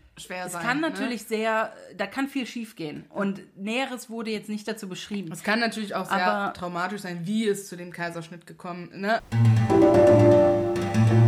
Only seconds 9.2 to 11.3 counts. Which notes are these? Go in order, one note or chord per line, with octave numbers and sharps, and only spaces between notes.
A#2
A2
G2
F2 E4 G4
F2 D4 F4
G2 D4 F4
A2 D4 F4
G2
F2
F2
G2
A2
A#2 F4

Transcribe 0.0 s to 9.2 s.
schwer Es sein. kann ne? natürlich sehr, da kann viel schiefgehen Und Näheres wurde jetzt nicht dazu beschrieben. Es kann natürlich auch sehr Aber- traumatisch sein, wie es zu dem Kaiserschnitt gekommen. Ne?